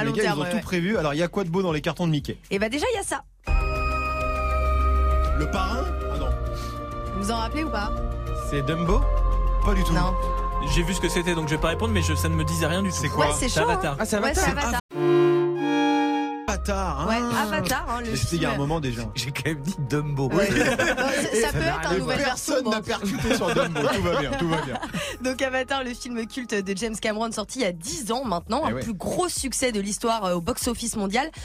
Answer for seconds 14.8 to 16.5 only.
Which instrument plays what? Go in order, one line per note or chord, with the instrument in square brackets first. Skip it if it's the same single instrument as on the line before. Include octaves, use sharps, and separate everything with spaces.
[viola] D3 F4
[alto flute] D4 [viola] A#4 G#5